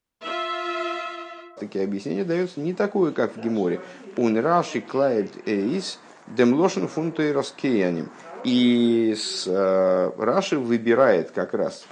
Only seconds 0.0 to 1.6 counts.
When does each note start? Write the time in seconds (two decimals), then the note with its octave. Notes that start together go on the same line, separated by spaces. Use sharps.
0.25 F4 E5